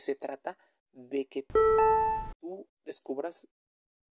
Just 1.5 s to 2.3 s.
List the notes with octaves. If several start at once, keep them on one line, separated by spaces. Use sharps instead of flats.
A4
A5